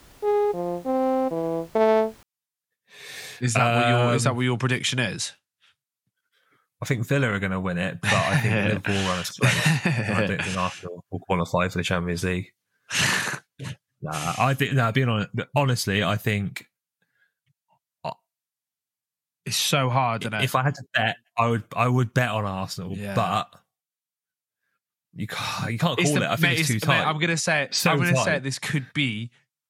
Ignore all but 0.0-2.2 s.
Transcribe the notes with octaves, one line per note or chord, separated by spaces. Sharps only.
G#4
F3
C4
E3
A3